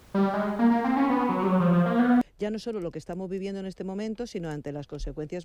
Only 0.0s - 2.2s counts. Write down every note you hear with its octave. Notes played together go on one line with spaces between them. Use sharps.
G3
G#3
A#3
A#3
C4
C#4
B3
F#3
G3
F#3
F3
F3
A#3
B3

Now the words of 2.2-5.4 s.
ya no solo lo que estamos viviendo en este momento, sino ante las consecuencias